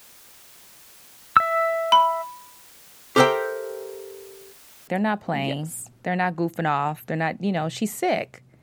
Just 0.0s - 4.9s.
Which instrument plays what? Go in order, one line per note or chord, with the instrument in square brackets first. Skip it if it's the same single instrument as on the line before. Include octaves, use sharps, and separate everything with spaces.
[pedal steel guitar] E5 E6
[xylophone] B5
[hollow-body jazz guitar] G4 A4 A#4 C5 E5 G5